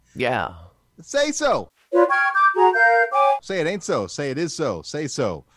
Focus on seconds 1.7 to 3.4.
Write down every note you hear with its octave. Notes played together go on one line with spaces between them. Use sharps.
F4 B4 C#5 D5
G5 C#6 F6 G#6
D6 G6
F#4 G#4 A#5
A#4 F5 G6
C#5 G5 G#5 D6